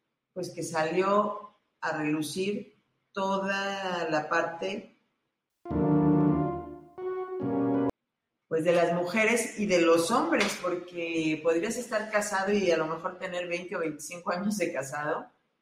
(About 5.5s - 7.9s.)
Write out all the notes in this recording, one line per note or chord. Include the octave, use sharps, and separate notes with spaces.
F4
D#2 D3 F#3 A#3 D4 E4
E4
F4
E4
F4
F#4
B2 G3 A#3 C#4
B4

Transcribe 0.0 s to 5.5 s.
pues que salió a relucir toda la parte